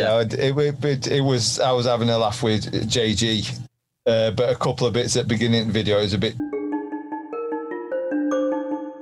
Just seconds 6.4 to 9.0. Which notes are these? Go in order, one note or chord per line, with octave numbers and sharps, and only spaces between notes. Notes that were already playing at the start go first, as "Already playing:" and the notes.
Already playing: D4
G#4
D#4
D#4
D#4
A#4
D#4
F4
C5
D4
C5 D6
D#4
D#4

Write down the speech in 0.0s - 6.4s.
know, it, it, it, it was I was having a laugh with JG, uh, but a couple of bits at the beginning of the video is a bit